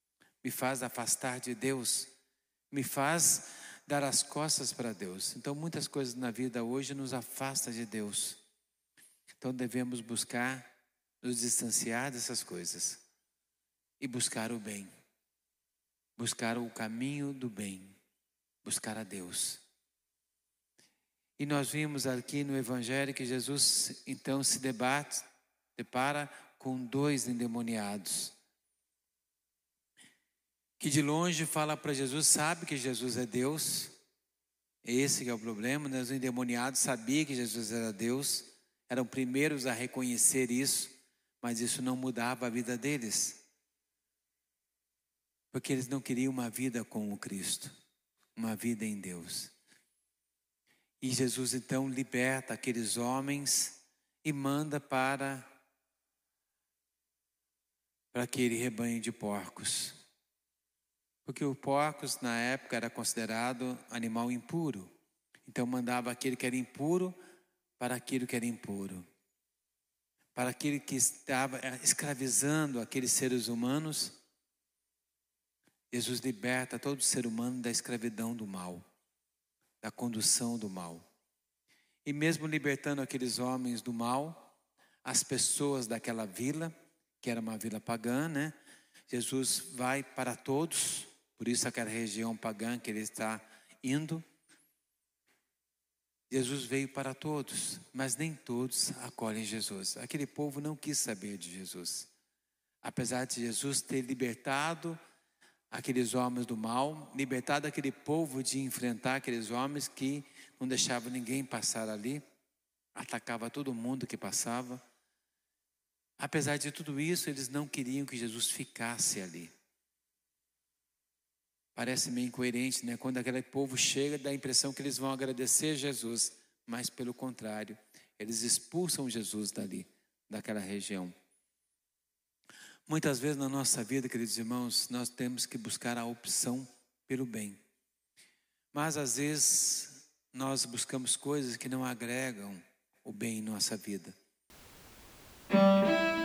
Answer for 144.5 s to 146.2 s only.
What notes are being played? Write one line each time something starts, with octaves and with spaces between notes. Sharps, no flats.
G3
E4